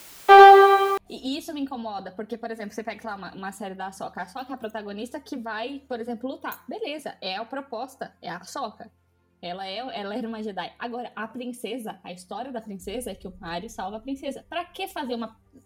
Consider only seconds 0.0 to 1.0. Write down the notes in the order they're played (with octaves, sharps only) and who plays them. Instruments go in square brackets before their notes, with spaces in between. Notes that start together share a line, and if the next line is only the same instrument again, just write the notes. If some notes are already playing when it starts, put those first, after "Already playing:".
[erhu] G4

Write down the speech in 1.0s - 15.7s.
E e isso me incomoda, porque, por exemplo, você pega lá uma, uma série da Soca, a Soca é a protagonista que vai, por exemplo, lutar. Beleza, é a proposta, é a Soca. Ela, é, ela era uma Jedi. Agora, a princesa, a história da princesa é que o Mario salva a princesa. Pra que fazer uma.